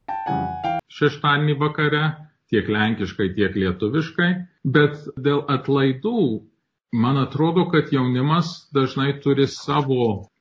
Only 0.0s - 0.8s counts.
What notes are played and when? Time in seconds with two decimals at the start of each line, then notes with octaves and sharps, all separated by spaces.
0.08 G5 A5
0.26 F2 C#3 E3 G3 F#5 G#5
0.64 E3 F5 G5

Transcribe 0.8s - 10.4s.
šeštadienį vakare, tiek lenkiškai, tiek lietuviškai, bet dėl atlaidų, man atrodo, kad jaunimas dažnai turi savo